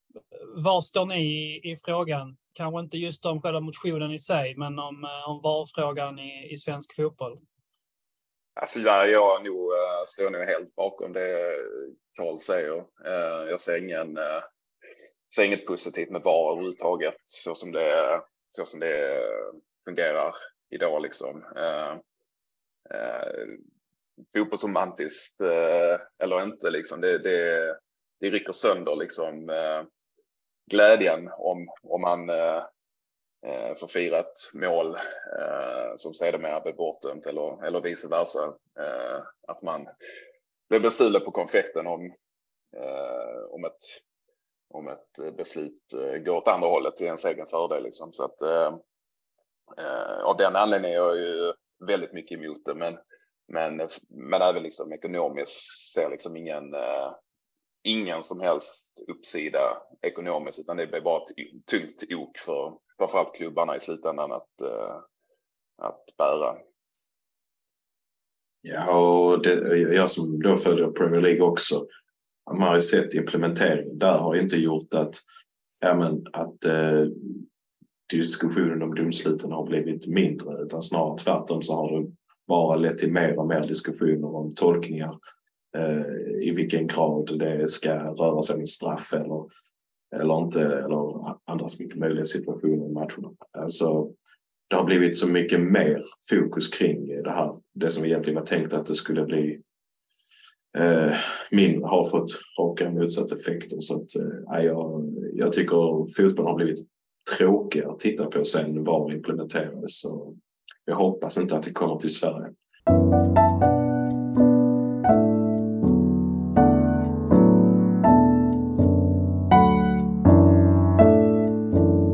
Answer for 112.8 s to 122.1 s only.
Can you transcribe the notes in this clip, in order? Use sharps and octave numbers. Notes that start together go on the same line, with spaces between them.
F#2 E3 B3 E5
D5 F#5
E5 A5
B2 B3 D4 D5 F#5
B2 B3 D4
F#5
A2 A3 D4 E5
E2 D3 F#3
E2 D3 A3 D4 D5 F#5
A2 F#3 B3 D4
E2 B2 A3 D4 E5 A5
F#2 D3 B3 D4
D2 D3 F#3 F#5 B5
F#2 E3 D4
A2 A3 D4 E5
F#2 E3 A3 D4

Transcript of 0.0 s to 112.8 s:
var står ni i, i, frågan? Kanske inte just om själva motionen i sig, men om, om var-frågan i, i svensk fotboll. Alltså där jag nog, eh, står nog helt bakom det Karl säger. Eh, jag ser, ingen, eh, ser inget positivt med VAR överhuvudtaget så som det, så som det fungerar idag. Liksom. Fotbollsromantiskt eller inte. Liksom. Det, det, det rycker sönder liksom, glädjen om, om man eh, får fira ett mål eh, som sedermera blir bortdömt eller, eller vice versa. Eh, att man blir bestulen på konfekten om, eh, om, ett, om ett beslut eh, går åt andra hållet till ens egen fördel. Liksom. Så att, eh, eh, av den anledningen är jag ju väldigt mycket emot det. Men men, men även liksom ekonomiskt ser liksom ingen, uh, ingen som helst uppsida ekonomiskt utan det blir bara ett tungt ok för framförallt klubbarna i slutändan att, eh, att bära. Ja, och det, jag som då följer Premier League också, man har ju sett implementeringen där har inte gjort att, ja, men, att eh, diskussionen om domsluten har blivit mindre utan snarare tvärtom så har det bara lett till mer och mer diskussioner om tolkningar eh, i vilken grad det ska röra sig om straff eller, eller inte eller andra möjliga situationer i matcherna. Alltså, det har blivit så mycket mer fokus kring det här. Det som egentligen var tänkt att det skulle bli eh, mindre har fått raka motsatta effekter. Så att, eh, jag, jag tycker fotboll har blivit tråkigare att titta på sen VAR implementerades. Så jag hoppas inte att det kommer till Sverige.